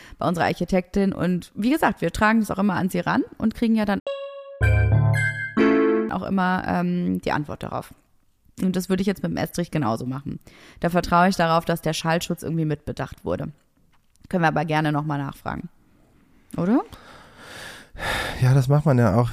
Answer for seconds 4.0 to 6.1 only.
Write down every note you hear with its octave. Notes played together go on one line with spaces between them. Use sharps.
C#5
D2 G#2 G6 D7
A2 D3
G6 G#6 C7
A3 C#4 E4 F4 A4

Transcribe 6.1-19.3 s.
auch immer ähm, die Antwort darauf. Und das würde ich jetzt mit dem Estrich genauso machen. Da vertraue ich darauf, dass der Schallschutz irgendwie mitbedacht wurde. Können wir aber gerne nochmal nachfragen. Oder? Ja, das macht man ja auch.